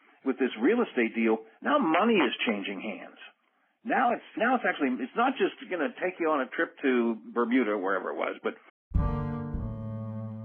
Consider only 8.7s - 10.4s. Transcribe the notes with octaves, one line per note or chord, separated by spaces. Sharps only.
G2 D3 A#3
A2 G#3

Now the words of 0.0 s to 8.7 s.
with this real estate deal, now money is changing hands. Now it's now it's actually it's not just going to take you on a trip to Bermuda wherever it was, but